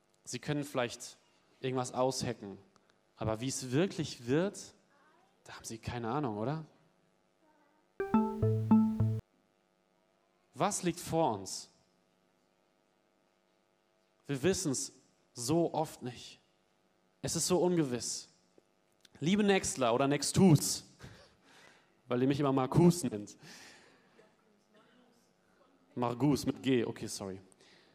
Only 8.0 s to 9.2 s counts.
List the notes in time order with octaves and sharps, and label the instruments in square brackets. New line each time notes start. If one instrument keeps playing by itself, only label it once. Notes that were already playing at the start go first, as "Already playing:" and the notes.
Already playing: [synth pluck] G4
A3
A2
A3
A2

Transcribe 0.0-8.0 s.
sie können vielleicht irgendwas aushecken, aber wie es wirklich wird, da haben sie keine Ahnung, oder?